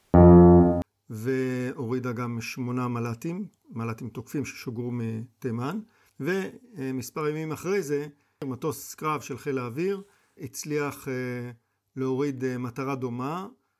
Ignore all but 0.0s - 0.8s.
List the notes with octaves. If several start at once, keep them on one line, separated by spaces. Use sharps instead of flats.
F2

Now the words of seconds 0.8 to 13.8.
והורידה גם שמונה מל"טים, מל"טים תוקפים ששוגרו מתימן. ומספר ימים אחרי זה, מטוס קרב של חיל האוויר הצליח אה, להוריד אה, מטרה דומה,